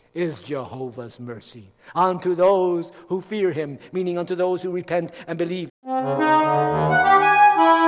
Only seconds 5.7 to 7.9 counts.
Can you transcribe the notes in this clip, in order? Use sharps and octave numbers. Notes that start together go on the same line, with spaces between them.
C4
C#3
D#4
D3
D#2
F#5
G4
G#5
E4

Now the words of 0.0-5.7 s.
is Jehovah's mercy unto those who fear him, meaning unto those who repent and believe